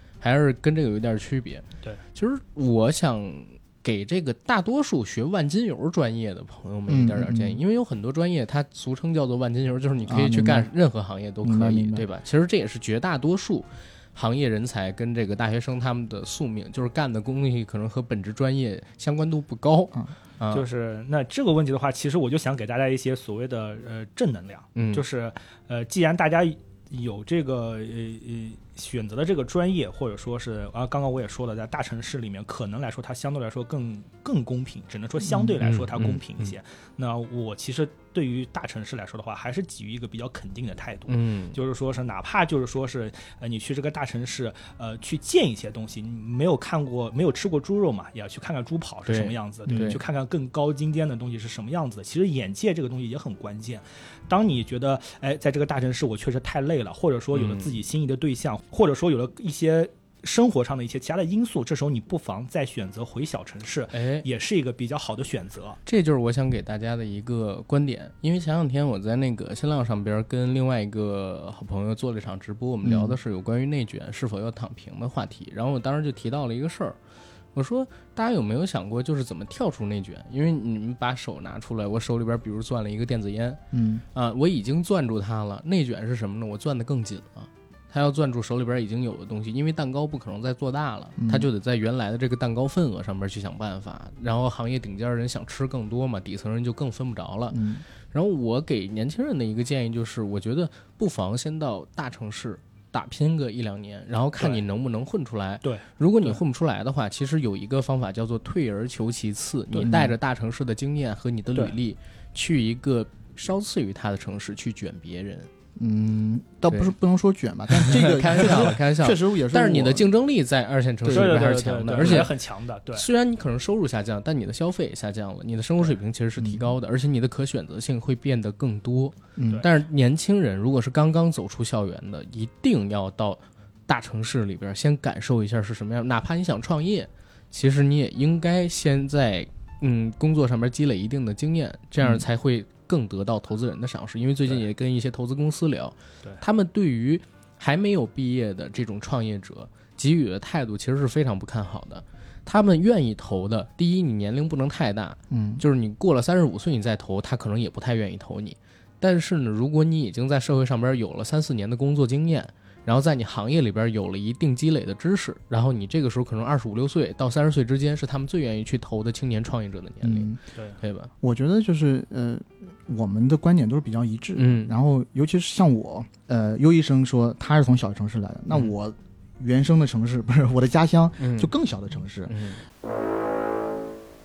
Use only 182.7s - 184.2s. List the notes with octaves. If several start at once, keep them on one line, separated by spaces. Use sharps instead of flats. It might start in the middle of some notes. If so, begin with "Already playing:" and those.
A1